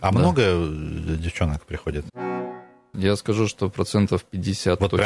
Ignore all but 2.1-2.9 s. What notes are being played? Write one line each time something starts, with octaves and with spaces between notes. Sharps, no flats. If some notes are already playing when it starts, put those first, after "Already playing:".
B2 F#3 C#4 F#4